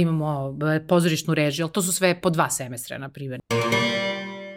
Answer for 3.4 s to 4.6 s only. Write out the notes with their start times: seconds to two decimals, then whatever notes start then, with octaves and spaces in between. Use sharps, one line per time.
3.51 A#2
3.61 A#2
3.72 G3